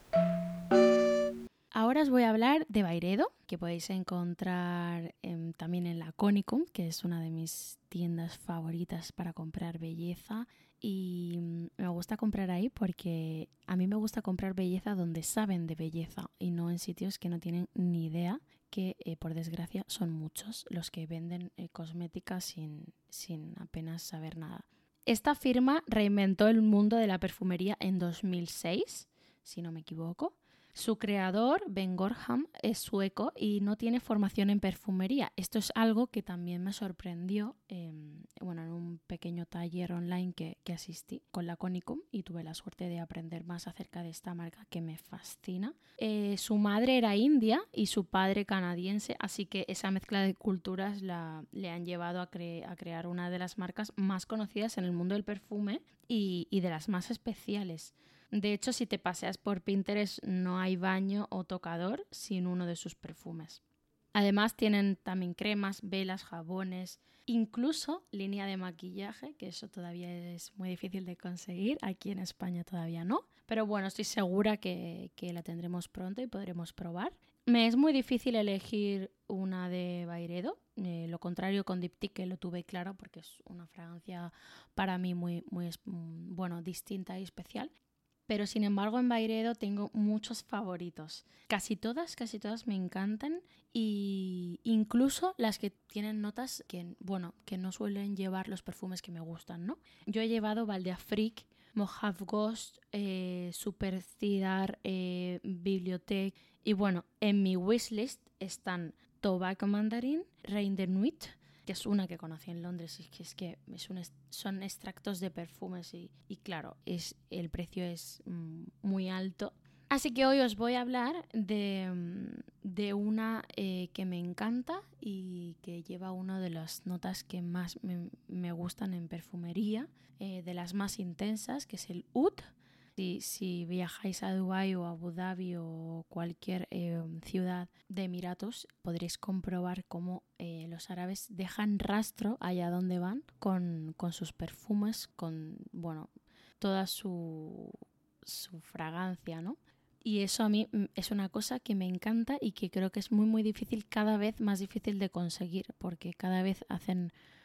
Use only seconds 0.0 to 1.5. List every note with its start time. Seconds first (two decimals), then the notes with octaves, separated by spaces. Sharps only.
0.13 F3 E5
0.71 A#3 F#4 D5